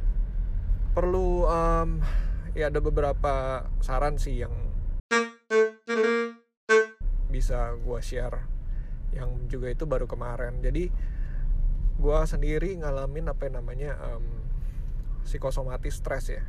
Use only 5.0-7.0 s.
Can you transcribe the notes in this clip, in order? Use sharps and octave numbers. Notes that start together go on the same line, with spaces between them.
A#3
A3
A#3
A3
A#3
A3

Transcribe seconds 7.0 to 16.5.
bisa gue share yang juga itu baru kemarin. Jadi gue sendiri ngalamin apa yang namanya um, psikosomatis stres ya.